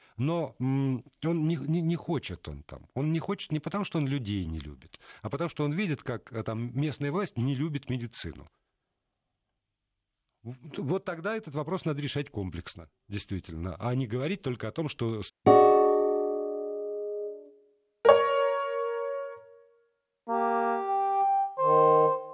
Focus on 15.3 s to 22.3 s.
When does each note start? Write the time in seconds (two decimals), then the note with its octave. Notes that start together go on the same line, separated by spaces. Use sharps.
15.46 D4 F#4 G#4 D#5
18.05 A#4 C#5
20.29 A#3 G4
20.89 G5
21.59 D#3 C5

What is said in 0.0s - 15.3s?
но он не, не, не хочет он там. Он не хочет не потому, что он людей не любит, а потому, что он видит, как э, там местная власть не любит медицину. Вот тогда этот вопрос надо решать комплексно, действительно, а не говорить только о том, что